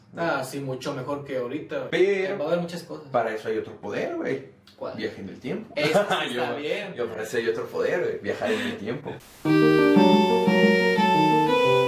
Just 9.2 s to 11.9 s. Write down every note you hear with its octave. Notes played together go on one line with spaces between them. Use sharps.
D#3 G4
A#3
D4
F#3 A4
F#3
A#3
F#3 A#4
F#3
A#3
F#3 A4
D#3
A#3
C4 B4
C3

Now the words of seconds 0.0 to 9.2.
¿no? Ah, sí, mucho mejor que ahorita. Pero- Va a haber muchas cosas. Para eso hay otro poder, güey. ¿Cuál? Viaje en el tiempo. Eso sí está bien. Yo para eso hay otro poder, güey. Viajar en el tiempo.